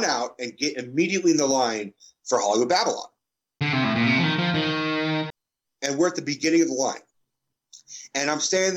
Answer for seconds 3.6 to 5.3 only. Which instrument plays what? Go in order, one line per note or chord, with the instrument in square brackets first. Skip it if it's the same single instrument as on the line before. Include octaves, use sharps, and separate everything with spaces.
[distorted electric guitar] D3
C3
A2
A#2
C3
F3
D#3
F3
D#3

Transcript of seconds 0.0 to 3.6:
out, and get immediately in the line for Hollywood Babble-On.